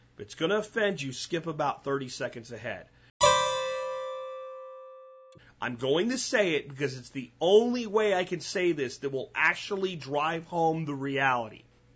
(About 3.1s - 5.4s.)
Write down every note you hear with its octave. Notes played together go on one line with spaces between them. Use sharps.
C5 D5 B5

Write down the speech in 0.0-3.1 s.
If it's going to offend you, skip about 30 seconds ahead.